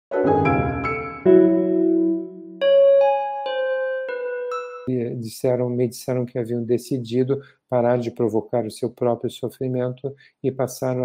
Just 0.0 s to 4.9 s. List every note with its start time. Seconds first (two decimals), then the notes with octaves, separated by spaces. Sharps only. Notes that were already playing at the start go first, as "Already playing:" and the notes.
0.11 D4 F#4 A4 B4 C#5
0.23 G#1 F#2 D#3 G4 G#4 G#5
0.45 E1 C#2 F5 E6 G#6 D7
0.71 A4
0.84 E6 C#7
1.26 F#3 E4
2.62 C#5
3.01 G#5
3.46 C5
4.09 B4
4.52 E6